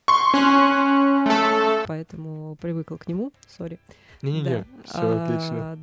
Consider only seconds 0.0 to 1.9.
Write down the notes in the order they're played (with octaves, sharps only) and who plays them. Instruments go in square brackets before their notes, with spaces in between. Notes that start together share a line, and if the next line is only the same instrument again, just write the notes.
[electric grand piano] C6 C#6
[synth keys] C#4 F#6
A3 A4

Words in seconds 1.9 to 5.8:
поэтому привыкла к нему, сори. Не-не-не, да. все а, отлично.